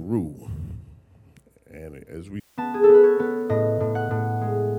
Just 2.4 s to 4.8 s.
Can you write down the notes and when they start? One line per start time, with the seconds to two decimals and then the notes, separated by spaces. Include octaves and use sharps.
2.57 B3 A5
2.74 G#4
2.84 A4
2.89 B3
2.94 B4
3.03 C#5
3.19 B3
3.49 A2 D#5
3.80 A2
3.95 F#5
4.11 A2
4.41 G#3